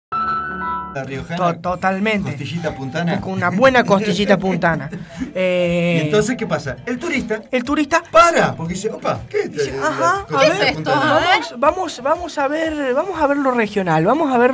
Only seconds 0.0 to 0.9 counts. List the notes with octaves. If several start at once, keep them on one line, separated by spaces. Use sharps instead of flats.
D2 E6
F#6
D2 E6
F#6
F#3 F#6
B5
F#3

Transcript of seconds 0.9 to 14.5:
de riojana? To- totalmente. Costillita puntana. Con una buena costillita puntana. Eh, Y entonces, ¿qué pasa? El turista. El turista. Para, porque dice, opa, ¿qué es esto? Ajá, a ver, vamos, vamos, vamos a ver, vamos a ver lo regional, vamos a ver